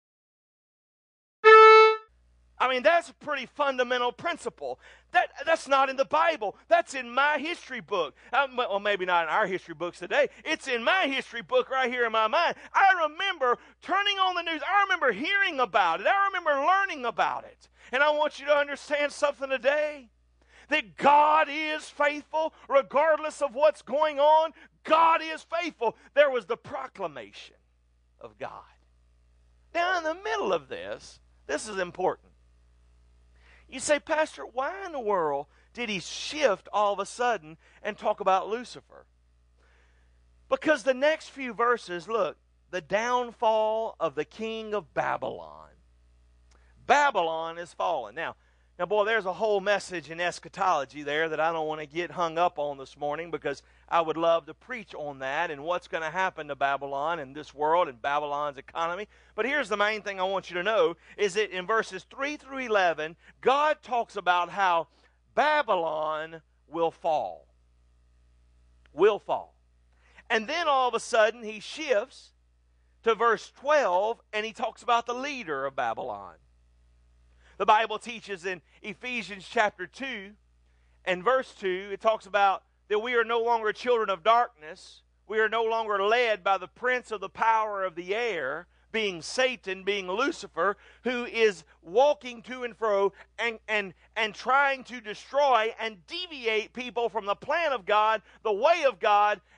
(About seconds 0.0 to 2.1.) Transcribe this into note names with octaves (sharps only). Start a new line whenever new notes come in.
A4